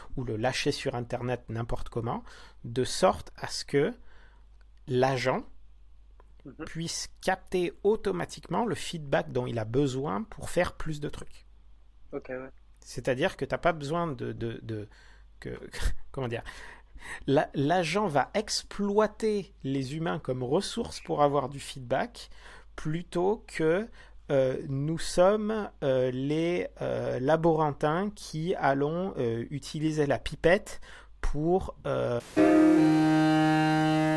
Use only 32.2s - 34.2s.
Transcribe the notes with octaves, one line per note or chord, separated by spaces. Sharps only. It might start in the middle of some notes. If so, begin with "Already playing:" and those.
F3 D#4 G4
D#3